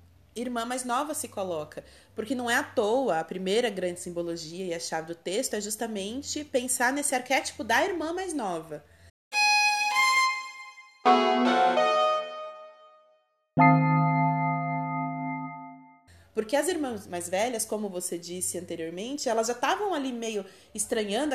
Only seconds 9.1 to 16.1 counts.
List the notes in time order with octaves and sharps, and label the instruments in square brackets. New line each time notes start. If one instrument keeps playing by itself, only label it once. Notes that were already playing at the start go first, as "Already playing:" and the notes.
[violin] G#5
C6
[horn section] A3 G#4 [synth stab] B3 F#4
[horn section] F3 F#3 [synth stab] A4 F#5
[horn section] D#5
[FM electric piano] D#3 C4 F5 A5 D#6 C7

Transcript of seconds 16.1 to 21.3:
Porque as irmãs mais velhas, como você disse anteriormente, elas já estavam ali meio estranhando